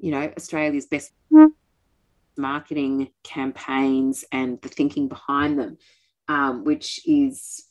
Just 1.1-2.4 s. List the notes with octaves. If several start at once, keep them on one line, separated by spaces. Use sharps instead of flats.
D#4